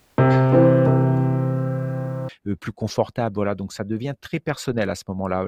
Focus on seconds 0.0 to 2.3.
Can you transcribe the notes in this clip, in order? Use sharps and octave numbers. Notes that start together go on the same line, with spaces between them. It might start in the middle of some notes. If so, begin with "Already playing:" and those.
C3
E3 C4
C3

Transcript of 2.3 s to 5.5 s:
euh, plus confortable. Voilà, donc ça devient très personnel à ce moment-là.